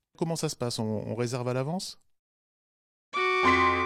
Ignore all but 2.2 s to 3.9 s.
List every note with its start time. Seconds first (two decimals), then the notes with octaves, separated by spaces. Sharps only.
3.13 F#4 D6
3.43 F2 C6 B6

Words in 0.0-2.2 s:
Comment ça se passe? On réserve à l'avance?